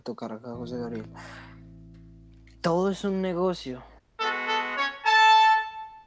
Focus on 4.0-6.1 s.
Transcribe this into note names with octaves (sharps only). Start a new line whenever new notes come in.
G#3 B3 F#4 A4
A4
C#4 C#5
A4 A5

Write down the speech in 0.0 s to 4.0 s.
tocar acá José Gabriel. Todo es un negocio,